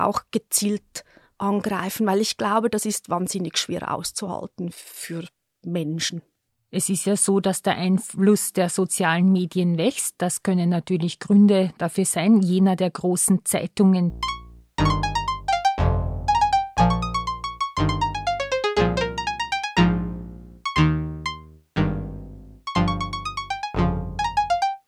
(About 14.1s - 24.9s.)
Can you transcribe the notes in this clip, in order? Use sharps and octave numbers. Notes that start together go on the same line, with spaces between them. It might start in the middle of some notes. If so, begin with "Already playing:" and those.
Already playing: A#1
C6
C#6
G1 G2 D#3 A#5
C#6
C6
G#5
A#5
C6
G5
F5
G5
G1 F2 C3
G#5
A#5
G#5
G5
A#1 A#2 F3 G#5
C#6
D#6
C#6
C6
C#6
C#6
G1 G2 D#3 C6
C6
A#5
G#5
F5
C#5
C5
G#4
C2 A#2 F3 G#4
C5
A#4
A#5
G#5
A#5
G5
G#5
A#1 G#2 F3 A#5
C#6
D#2 D#3 C6
C6
G#1 G2 D#3
C#6
G1 G2 F3 C6
C#6
C#6
C#6
D#6
C#6
G5
G#5
G1 F2 C#3 F3
G#5
A#5
G#5
F5
G5